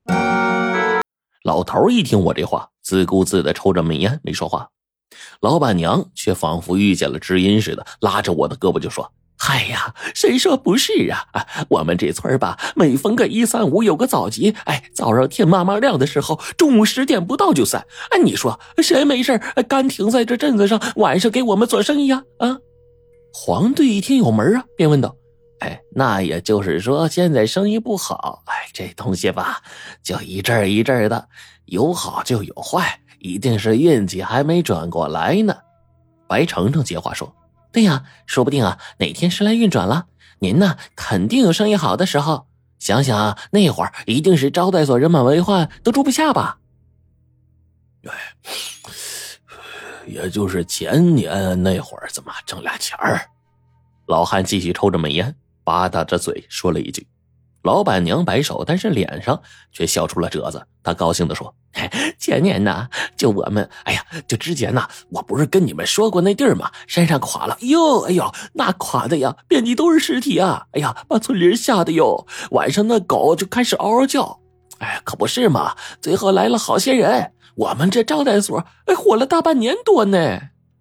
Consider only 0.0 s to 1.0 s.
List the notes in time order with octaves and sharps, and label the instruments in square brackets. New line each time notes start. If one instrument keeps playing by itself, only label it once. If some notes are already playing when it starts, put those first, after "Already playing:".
[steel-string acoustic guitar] F#3 G5 [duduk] A#3 [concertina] A#4 F#5
[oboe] E4 [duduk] A4